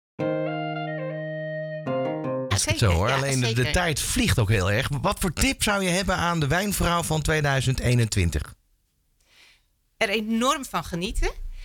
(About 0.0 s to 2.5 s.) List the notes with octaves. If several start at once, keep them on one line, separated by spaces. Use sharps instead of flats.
D#3 C5
F5
F5
D#5
C5
D#5
C3 F5
D#3
C3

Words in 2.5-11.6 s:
Ja, zeker, zo, hoor. Ja, Alleen de, de, tijd vliegt ook heel erg. Wat voor tip zou je hebben aan de wijnvrouw van 2021? Er enorm van genieten.